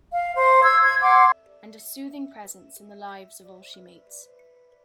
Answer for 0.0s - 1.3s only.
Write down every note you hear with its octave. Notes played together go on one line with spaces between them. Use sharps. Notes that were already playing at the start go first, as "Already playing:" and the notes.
F5
C5
E6 G#6
G#6
F#5 C6 D6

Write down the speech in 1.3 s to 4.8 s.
and a soothing presence in the lives of all she meets.